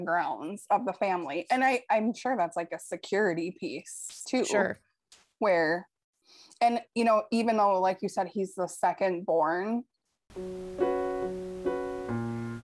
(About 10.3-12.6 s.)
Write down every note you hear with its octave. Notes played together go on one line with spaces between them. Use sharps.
F#3
C#4 F#4 B4
F#3
C#4 F#4 B4
A#2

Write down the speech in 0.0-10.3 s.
grounds of the family. And I, I'm sure that's like a security piece too. Sure. Where, and you know, even though, like you said, he's the second born,